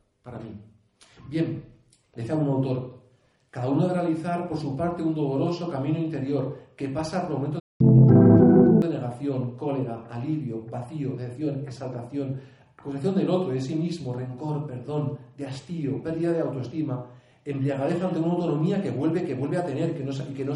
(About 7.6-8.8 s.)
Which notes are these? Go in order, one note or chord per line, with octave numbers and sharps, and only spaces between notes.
C3 E3 A3
A2 F#3 B3 E4 G4
E3 G3 B3 F#4
E3 A3